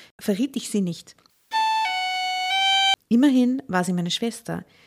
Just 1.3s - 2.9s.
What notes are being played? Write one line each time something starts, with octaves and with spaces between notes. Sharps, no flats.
A5
F#5
G5